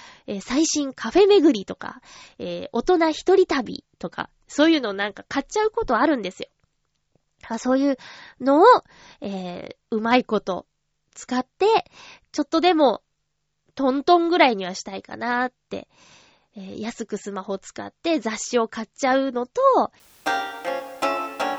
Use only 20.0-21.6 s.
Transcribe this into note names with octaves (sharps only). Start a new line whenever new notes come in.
C#3 G3 A#3 G4 A#4
F3 A#3 C#4
D3 A3 C#4 F4 A4
D3 G3 A#3 C#4